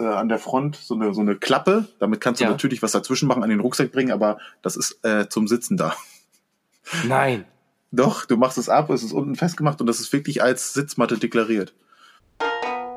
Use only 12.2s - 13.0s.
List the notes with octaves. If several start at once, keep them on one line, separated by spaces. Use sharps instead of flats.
F3 A#4
B3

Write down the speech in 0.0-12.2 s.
äh, an der Front so eine, so eine Klappe. Damit kannst du Ja. natürlich was dazwischen machen, an den Rucksack bringen, aber das ist äh, zum Sitzen da. Nein. Doch, du machst es ab, es ist unten festgemacht und das ist wirklich als Sitzmatte deklariert.